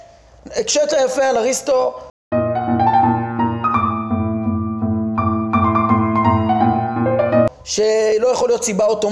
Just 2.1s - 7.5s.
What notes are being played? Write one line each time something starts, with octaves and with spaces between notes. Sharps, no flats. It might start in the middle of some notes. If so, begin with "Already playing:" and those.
A#2 D#5
F#5
A#2
G5
A5
G5
A#2 A5
A#2 A#5
D#6
A2 D6
A2
A2
A2
A2 D6
A2 D6
C6
D6
A2 C6
C6
A2 A#5
F#5
A#2 G5
A#2
C5
D5
A#2 D#5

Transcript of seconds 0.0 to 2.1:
הקשית יפה על אריסטו